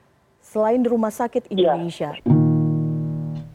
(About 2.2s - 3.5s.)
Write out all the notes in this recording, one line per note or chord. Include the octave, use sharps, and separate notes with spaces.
A#2 D#3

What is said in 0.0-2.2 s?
Selain di rumah sakit iya. Indonesia, ya.